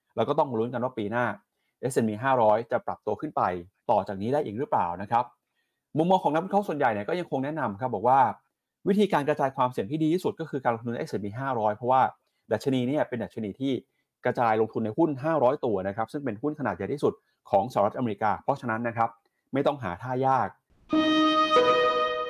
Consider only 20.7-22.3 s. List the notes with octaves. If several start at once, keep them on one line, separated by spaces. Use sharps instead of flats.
D#4 D#5
B4